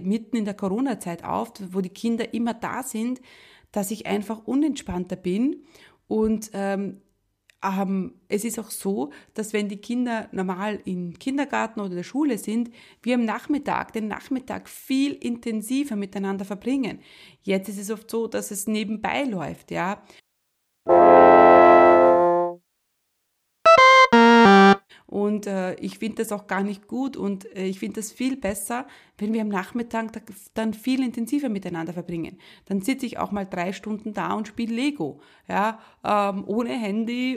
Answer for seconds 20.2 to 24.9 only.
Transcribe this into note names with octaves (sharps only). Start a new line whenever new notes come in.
F2 G#2 F3 E5
E5
C5
A#3
G3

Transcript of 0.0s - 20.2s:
mitten in der Corona-Zeit auf, wo die Kinder immer da sind, dass ich einfach unentspannter bin und ähm, es ist auch so, dass wenn die Kinder normal im Kindergarten oder der Schule sind, wir am Nachmittag, den Nachmittag viel intensiver miteinander verbringen. Jetzt ist es oft so, dass es nebenbei läuft, ja.